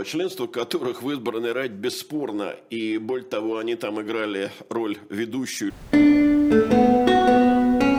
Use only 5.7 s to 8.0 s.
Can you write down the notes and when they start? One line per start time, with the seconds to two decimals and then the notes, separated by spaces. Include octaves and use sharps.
5.93 D4
6.52 A3
6.71 B3
7.07 F#4
7.27 B3
7.80 C#4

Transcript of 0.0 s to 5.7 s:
членство которых в избранной Раде бесспорно, и более того, они там играли роль ведущую,